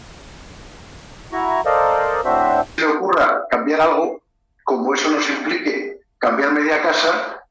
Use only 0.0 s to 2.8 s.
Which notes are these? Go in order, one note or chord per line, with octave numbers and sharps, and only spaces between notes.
E4 F#4 A#5 C#6
A4 A#4 C5 D5 D#5 F5
A2 C4 D4 F#4 C5 E5